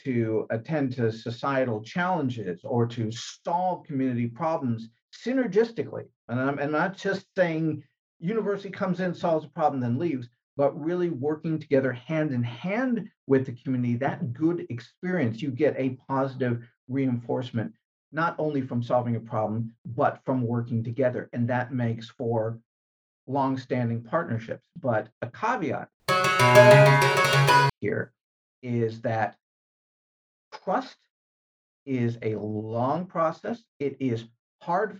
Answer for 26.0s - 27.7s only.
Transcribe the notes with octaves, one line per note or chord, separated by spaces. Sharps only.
F#3
F#3
B2
G#3
C#3
C#3
F#3 A#4
F#3
A#4
C#3
C#3 B4